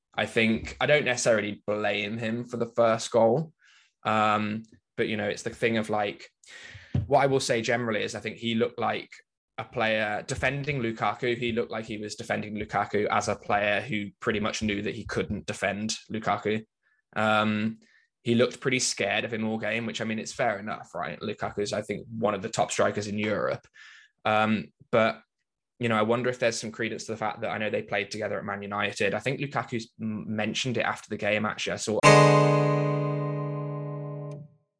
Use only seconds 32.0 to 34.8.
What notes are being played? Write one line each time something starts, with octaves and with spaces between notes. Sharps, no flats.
D3 G#3 B3 C5 C#5 D#5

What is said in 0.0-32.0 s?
I think I don't necessarily blame him for the first goal. Um, but you know, it's the thing of like what I will say generally is I think he looked like a player defending Lukaku. He looked like he was defending Lukaku as a player who pretty much knew that he couldn't defend Lukaku. Um, he looked pretty scared of him all game, which I mean, it's fair enough, right? Lukaku is, I think, one of the top strikers in Europe. Um, but you know, I wonder if there's some credence to the fact that I know they played together at Man United. I think Lukaku mentioned it after the game. Actually, I saw.